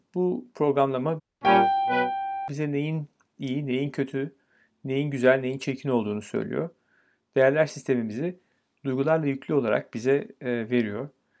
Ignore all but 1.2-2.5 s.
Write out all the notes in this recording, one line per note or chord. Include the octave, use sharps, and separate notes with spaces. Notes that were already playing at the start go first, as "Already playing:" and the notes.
A#2 G3 C#4 G5
B2 F#3 B3 F#4 B4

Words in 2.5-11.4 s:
bize neyin iyi, neyin kötü, neyin güzel, neyin çirkin olduğunu söylüyor. Değerler sistemimizi duygularla yüklü olarak bize e, veriyor.